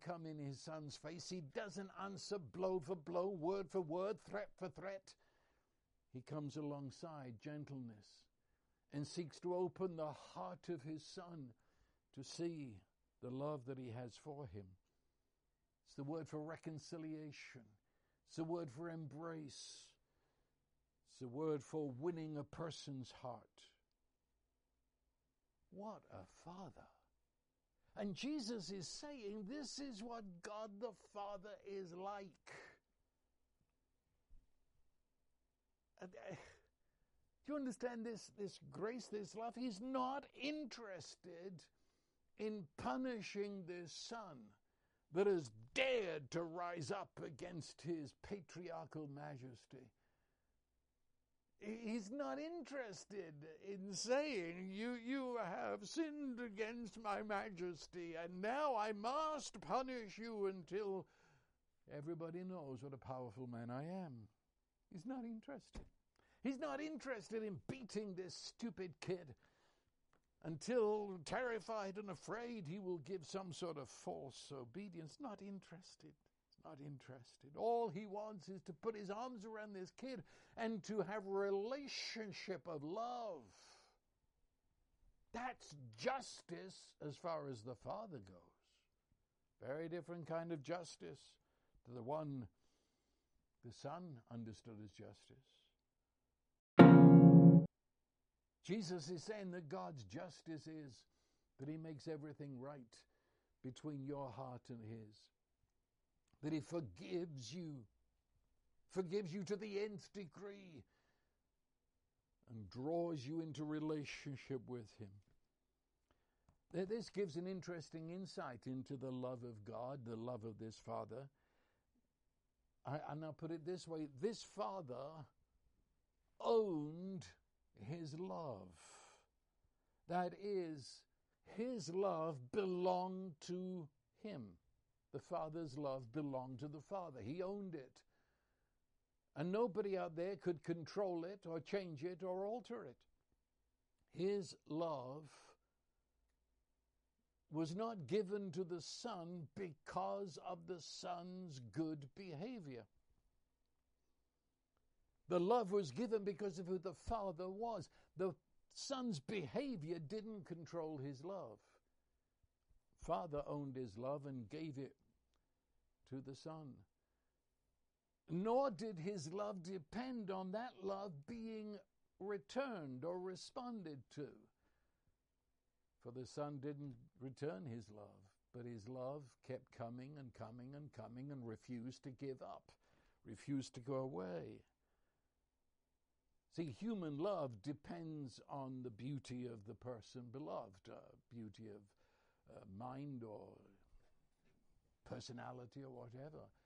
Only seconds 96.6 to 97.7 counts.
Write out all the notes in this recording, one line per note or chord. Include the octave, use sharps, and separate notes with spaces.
E2 C#3 F3 A#3 C#4